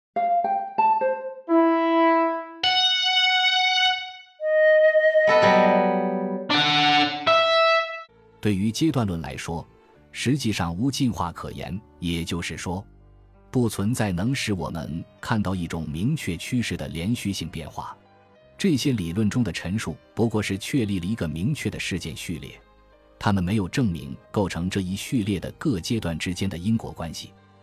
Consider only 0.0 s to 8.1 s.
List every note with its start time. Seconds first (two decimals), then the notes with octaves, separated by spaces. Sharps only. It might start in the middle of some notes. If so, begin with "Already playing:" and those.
0.16 F5
0.44 G5
0.78 A5
1.01 C5
1.49 E4
2.64 F#5
4.41 D#5
5.27 B3 A4 B4
5.42 F#3 G3 B3
6.51 D4 F#5
7.27 E5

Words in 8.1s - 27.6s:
对于阶段论来说，实际上无进化可言，也就是说，不存在能使我们看到一种明确趋势的连续性变化。这些理论中的陈述不过是确立了一个明确的事件序列。他们没有证明构成这一序列的各阶段之间的因果关系，